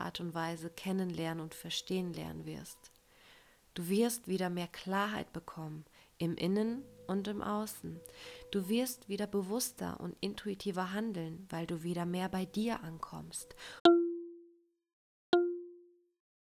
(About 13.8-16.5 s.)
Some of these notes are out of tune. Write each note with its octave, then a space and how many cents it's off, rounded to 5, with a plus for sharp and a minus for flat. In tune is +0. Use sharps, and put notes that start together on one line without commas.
F4 -35
F4 +5